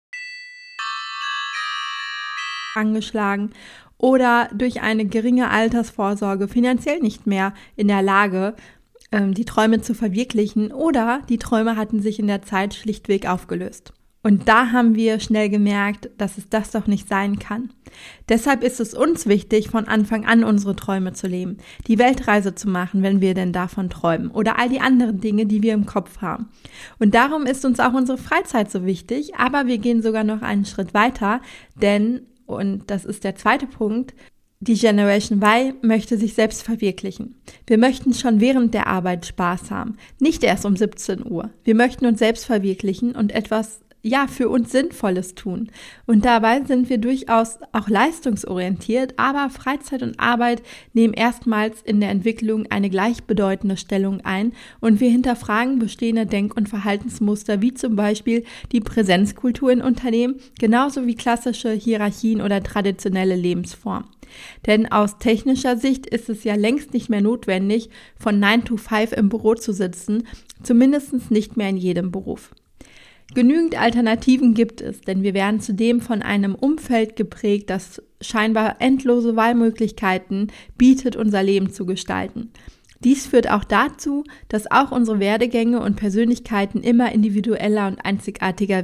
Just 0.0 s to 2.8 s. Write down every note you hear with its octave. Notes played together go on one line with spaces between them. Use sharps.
B6 E7
C#6 D6 E6 G6 A6 G7
G6 G#6 E7 F#7
D#6 G#6 A#6 D7 D#7
A6
B6 D#7 E7 G7